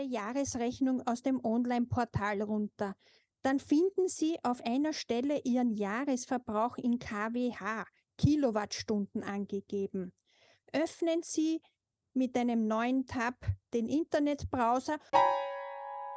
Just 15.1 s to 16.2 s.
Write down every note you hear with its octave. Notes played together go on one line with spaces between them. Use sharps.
C#5 G5 G#5 A#5 B5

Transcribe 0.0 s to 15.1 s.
Jahresrechnung aus dem Online-Portal runter. Dann finden Sie auf einer Stelle Ihren Jahresverbrauch in kWh, Kilowattstunden angegeben. Öffnen Sie mit einem neuen Tab den Internetbrowser